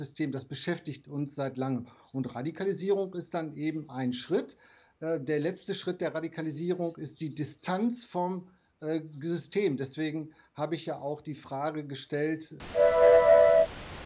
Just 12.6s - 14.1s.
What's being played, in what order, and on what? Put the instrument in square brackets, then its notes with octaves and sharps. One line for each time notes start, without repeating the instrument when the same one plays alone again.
[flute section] B4 D5 E5